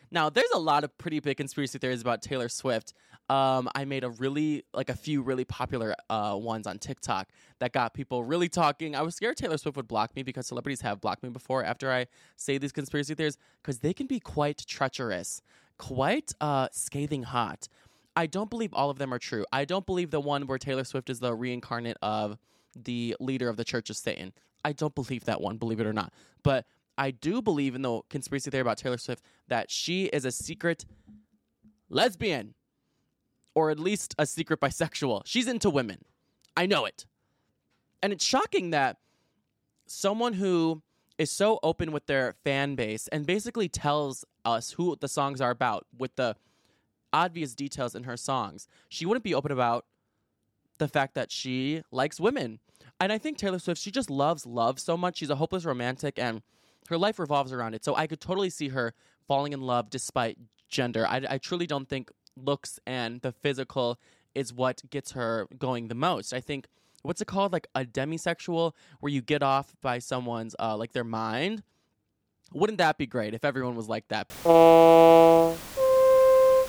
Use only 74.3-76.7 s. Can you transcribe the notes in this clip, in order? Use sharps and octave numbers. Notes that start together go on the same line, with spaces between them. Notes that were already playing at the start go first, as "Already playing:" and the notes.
E3
C5